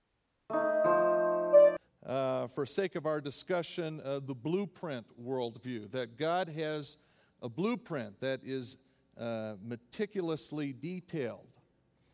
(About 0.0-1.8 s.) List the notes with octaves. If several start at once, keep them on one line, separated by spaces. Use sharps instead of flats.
A3 D#4
F3 C5
D5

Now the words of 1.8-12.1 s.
uh, for sake of our discussion, uh, the blueprint worldview, that God has a blueprint that is uh, meticulously detailed.